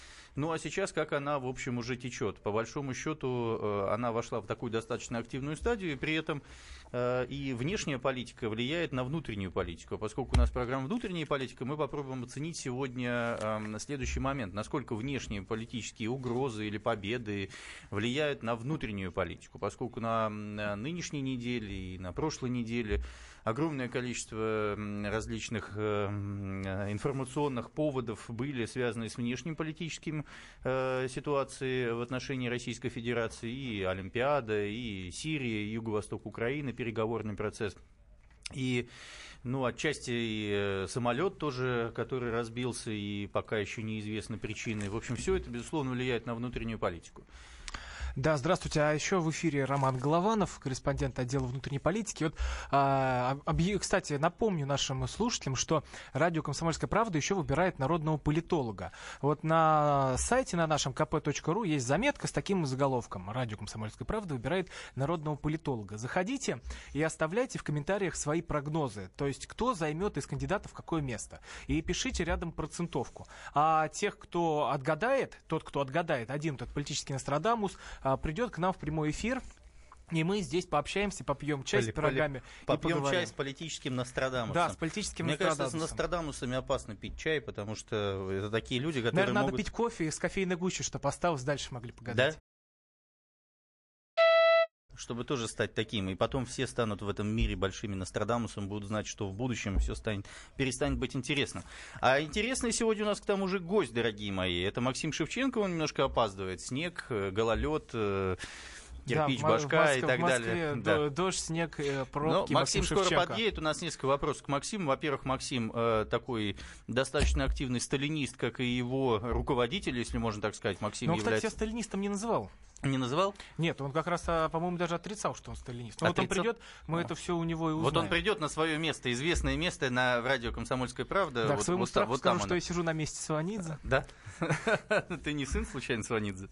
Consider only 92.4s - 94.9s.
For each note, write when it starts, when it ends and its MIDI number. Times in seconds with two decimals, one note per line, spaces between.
94.18 94.62 76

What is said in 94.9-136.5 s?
Да, чтобы тоже стать таким. И потом все станут в этом мире большими Нострадамусом, будут знать, что в будущем все станет, перестанет быть интересным. А интересный сегодня у нас к тому же гость, дорогие мои. Это Максим Шевченко, он немножко опаздывает. Снег, э, гололед, э, кирпич, да, башка Москве, и так в Москве далее. Да. Дождь, снег, э, пробки. Но Максим, Максим скоро подъедет. У нас несколько вопросов к Максиму. Во-первых, Максим э, такой достаточно активный сталинист, как и его руководитель, если можно так сказать. Максим Но, является... кстати, я сталинистом не называл. Не называл? Нет, он как раз, а, по-моему, даже отрицал, что он сталинист. Но отрицал? вот он придет, мы а. это все у него и узнаем. Вот он придет на свое место, известное место на радио «Комсомольская правда». Да, вот, к своему вот, страху вот скажу, что я сижу на месте Сванидзе. Да? Ты не сын, случайно, Сванидзе?